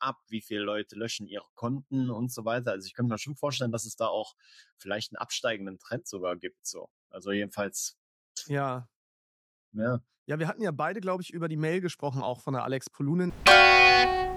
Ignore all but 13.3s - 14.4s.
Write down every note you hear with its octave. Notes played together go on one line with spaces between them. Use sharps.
B3 F#4 D5 F5 G5 C#6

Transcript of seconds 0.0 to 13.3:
ab, wie viele Leute löschen ihre Konten und so weiter. Also ich könnte mir schon vorstellen, dass es da auch vielleicht einen absteigenden Trend sogar gibt, so. Also jedenfalls. Ja, ja. Ja, wir hatten ja beide, glaube ich, über die Mail gesprochen, auch von der Alex Polunen.